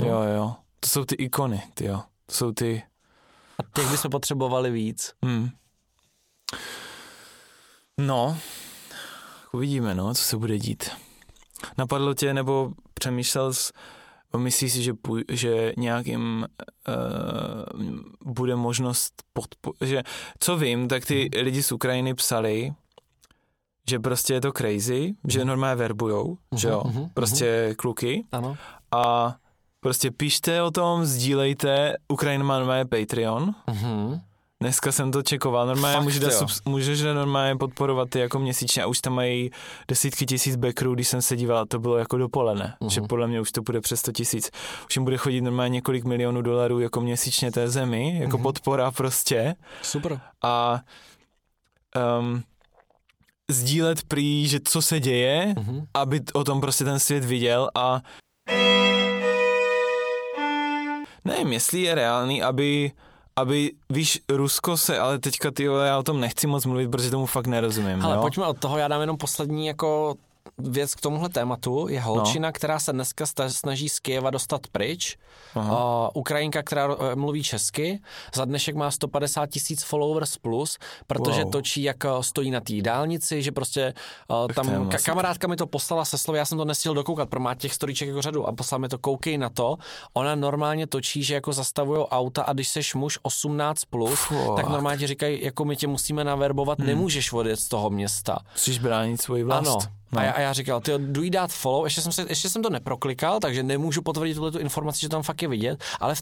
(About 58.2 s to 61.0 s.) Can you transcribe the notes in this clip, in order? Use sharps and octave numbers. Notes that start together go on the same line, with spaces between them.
G3 B3 E5
B4 D#5
D4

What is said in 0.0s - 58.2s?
Jo, jo. To jsou ty ikony, ty jo. To jsou ty... A těch bychom potřebovali víc. Hmm. No, uvidíme, no, co se bude dít. Napadlo tě, nebo přemýšlel jsi, Myslíš si, že, že nějakým uh, bude možnost podpo- že co vím, tak ty hmm. lidi z Ukrajiny psali, že prostě je to crazy, hmm. že normálně verbujou, hmm. že jo, hmm. prostě hmm. kluky. Ano. A prostě píšte o tom, sdílejte, Ukrajina má normálně Patreon. Hmm Dneska jsem to čekoval, normálně Fakt, můžeš, sub, můžeš normálně podporovat ty jako měsíčně a už tam mají desítky tisíc backerů, když jsem se díval, to bylo jako dopoledne, uh-huh. že podle mě už to bude přes 100 tisíc. Už jim bude chodit normálně několik milionů dolarů jako měsíčně té zemi, jako uh-huh. podpora prostě. Super. A um, sdílet prý, že co se děje, uh-huh. aby o tom prostě ten svět viděl a